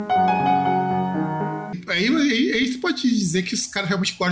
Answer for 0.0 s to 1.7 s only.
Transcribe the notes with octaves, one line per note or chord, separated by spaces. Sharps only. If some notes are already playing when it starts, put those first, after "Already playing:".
Already playing: G#3
F#5
F#2
G#5
C#3
F#5
F#3 F#5
F#2
D#3
G#3